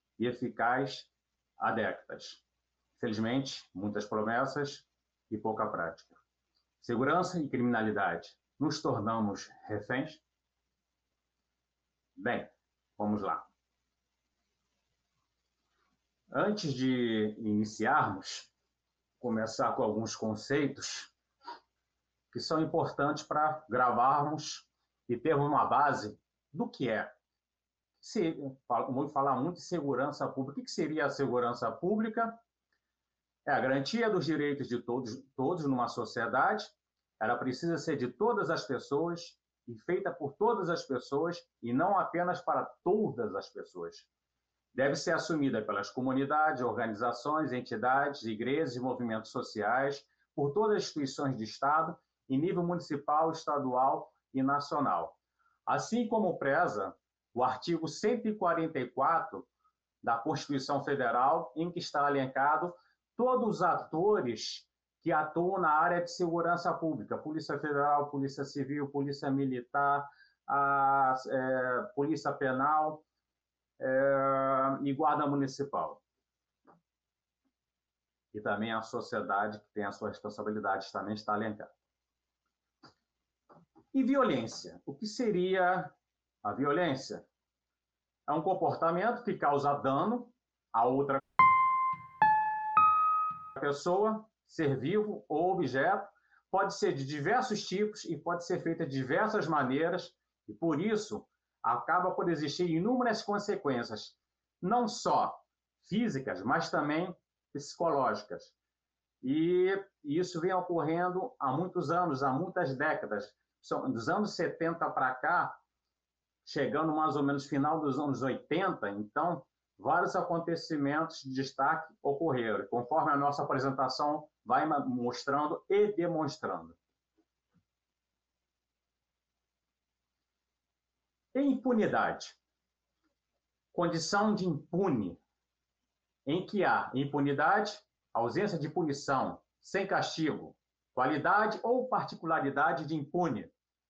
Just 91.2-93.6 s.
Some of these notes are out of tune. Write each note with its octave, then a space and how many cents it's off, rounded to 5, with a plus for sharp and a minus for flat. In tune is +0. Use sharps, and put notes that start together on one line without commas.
C6 +0
A5 -35
D#6 +25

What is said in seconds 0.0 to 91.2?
e eficaz há décadas. Felizmente, muitas promessas e pouca prática. Segurança e criminalidade. Nos tornamos reféns? Bem, vamos lá. Antes de iniciarmos, começar com alguns conceitos que são importantes para gravarmos e termos uma base do que é se, vou falar muito de segurança pública. O que seria a segurança pública? É a garantia dos direitos de todos, todos numa sociedade. Ela precisa ser de todas as pessoas e feita por todas as pessoas e não apenas para todas as pessoas. Deve ser assumida pelas comunidades, organizações, entidades, igrejas e movimentos sociais, por todas as instituições de Estado, em nível municipal, estadual e nacional. Assim como preza o artigo 144 da Constituição Federal, em que está elencado todos os atores que atuam na área de segurança pública: Polícia Federal, Polícia Civil, Polícia Militar, a, é, Polícia Penal é, e Guarda Municipal. E também a sociedade, que tem as suas responsabilidades, também está elencada. E violência? O que seria a violência é um comportamento que causa dano a outra